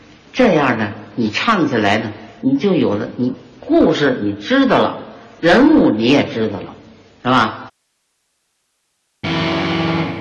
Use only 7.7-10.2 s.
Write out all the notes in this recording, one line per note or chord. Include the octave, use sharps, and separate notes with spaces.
F#2 E3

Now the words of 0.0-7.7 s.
这样呢，你唱起来呢，你就有了你故事你知道了，人物你也知道了，是吧？